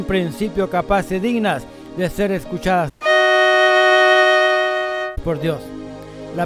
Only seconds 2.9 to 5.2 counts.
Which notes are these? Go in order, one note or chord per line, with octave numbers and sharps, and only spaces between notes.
F#4 D#5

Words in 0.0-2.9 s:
principio capaz y dignas de ser escuchadas